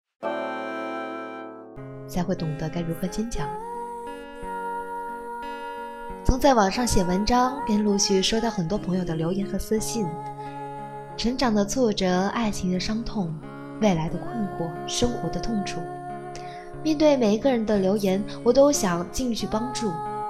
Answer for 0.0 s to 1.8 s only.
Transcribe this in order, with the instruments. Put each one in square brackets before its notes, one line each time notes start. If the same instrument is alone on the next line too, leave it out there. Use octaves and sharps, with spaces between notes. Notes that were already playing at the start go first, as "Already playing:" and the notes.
[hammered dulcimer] A2 F#3 A5 [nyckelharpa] C4 G5 [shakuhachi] E4 [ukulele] D5 E5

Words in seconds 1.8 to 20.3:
才会懂得该如何坚强。从在网上写文章，便陆续收到很多朋友的留言和私信。成长的挫折，爱情的伤痛，未来的困惑，生活的痛楚。面对每一个人的留言，我都想尽力去帮助。